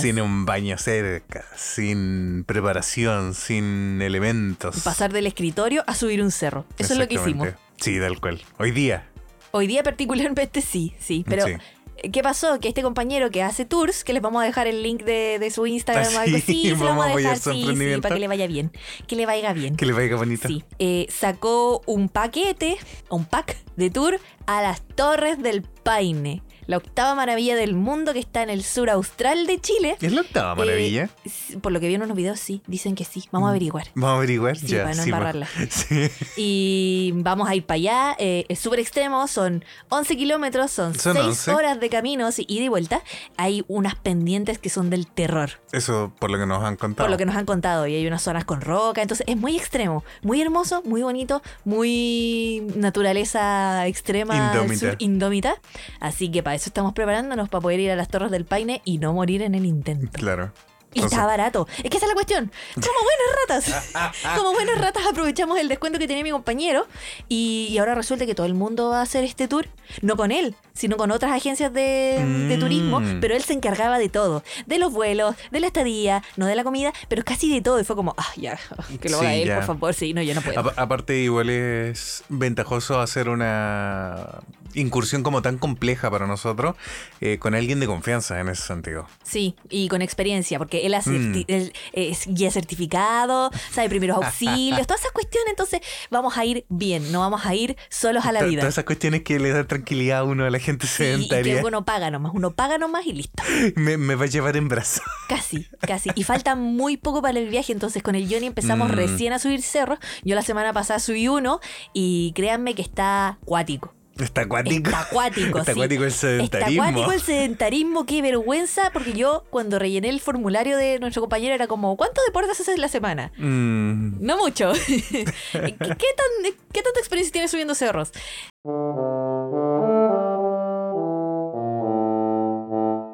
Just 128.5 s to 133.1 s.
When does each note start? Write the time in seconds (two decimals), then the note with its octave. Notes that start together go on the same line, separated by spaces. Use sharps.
128.65 D3
128.94 C3
129.52 D3
129.80 A3
130.09 G3
130.38 G3
130.95 E3
131.53 A#2
131.81 A2
132.68 A2